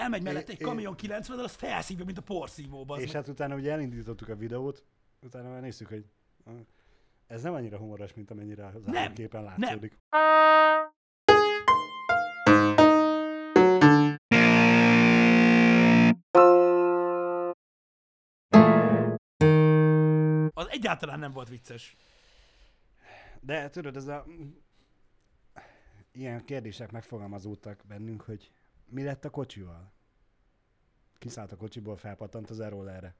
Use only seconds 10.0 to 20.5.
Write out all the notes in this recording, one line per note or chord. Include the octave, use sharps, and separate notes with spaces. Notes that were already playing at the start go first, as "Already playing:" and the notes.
D#4
G#4
C6
F5
G#2
D#4
F#3
D3
F3 A#3
F3 E6
A#2 E3 G#3 A3 G#4
D#3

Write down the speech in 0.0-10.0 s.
Elmegy mellett egy kamion 90 az felszívja, mint a porszívó, bazd és meg. hát utána ugye elindítottuk a videót, utána már néztük, hogy ez nem annyira humoros, mint amennyire az Nem, nem, látszódik.